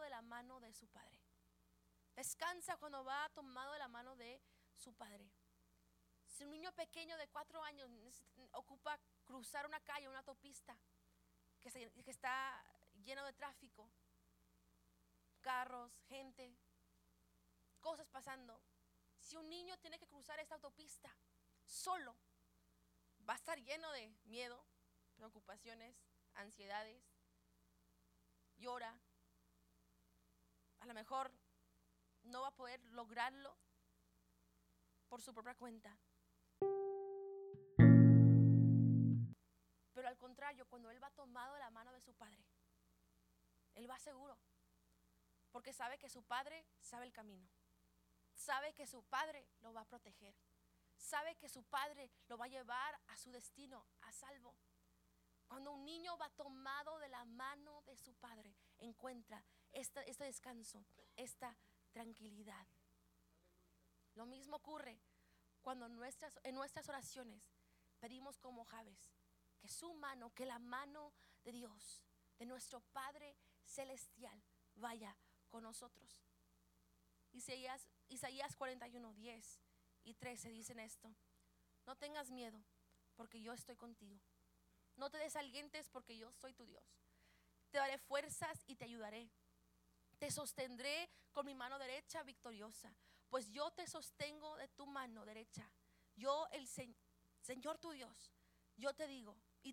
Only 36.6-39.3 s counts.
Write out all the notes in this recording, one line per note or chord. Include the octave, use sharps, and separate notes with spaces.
G4
A#2 E3 A#3 C#4